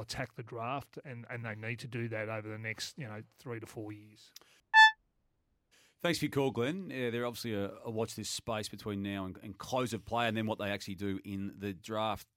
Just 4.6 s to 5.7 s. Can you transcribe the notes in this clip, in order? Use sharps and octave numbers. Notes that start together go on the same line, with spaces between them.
A5